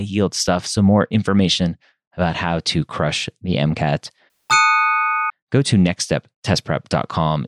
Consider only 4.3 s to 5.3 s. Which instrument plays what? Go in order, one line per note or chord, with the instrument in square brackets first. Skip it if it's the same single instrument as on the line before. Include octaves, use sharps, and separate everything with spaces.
[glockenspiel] A5 D#6 F#6 C#7 D#7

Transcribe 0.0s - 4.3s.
yield stuff, some more information about how to crush the MCAT,